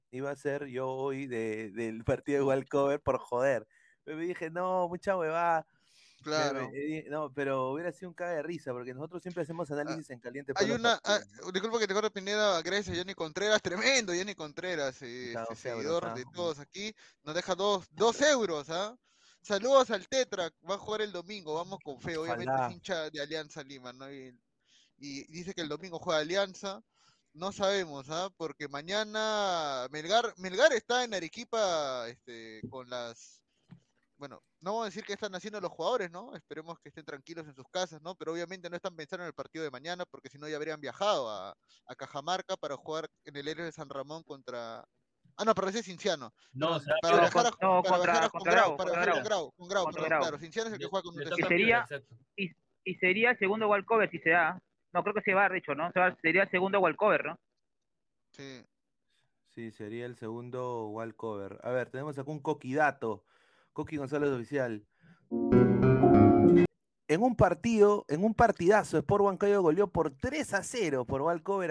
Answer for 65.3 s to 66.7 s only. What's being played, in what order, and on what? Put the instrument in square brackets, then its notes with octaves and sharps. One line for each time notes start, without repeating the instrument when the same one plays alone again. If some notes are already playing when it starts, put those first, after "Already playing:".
Already playing: [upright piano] A#3 C#4 F4
[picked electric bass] B2 [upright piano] G3
[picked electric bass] C3
[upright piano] A#3 C#4 F4
[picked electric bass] G#2
[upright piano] F3